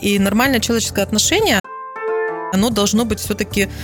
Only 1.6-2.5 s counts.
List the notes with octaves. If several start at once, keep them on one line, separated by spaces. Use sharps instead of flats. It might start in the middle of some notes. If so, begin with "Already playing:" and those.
C5
A4
F4
E3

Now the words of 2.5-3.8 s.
оно должно быть все-таки